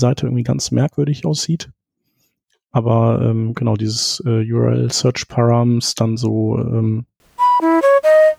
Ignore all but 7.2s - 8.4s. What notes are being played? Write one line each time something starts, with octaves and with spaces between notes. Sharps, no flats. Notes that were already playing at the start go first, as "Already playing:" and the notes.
B5
E4
C#5
D#5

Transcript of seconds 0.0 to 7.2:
Seite irgendwie ganz merkwürdig aussieht. Aber ähm, genau dieses äh, URL Search Params dann so ähm,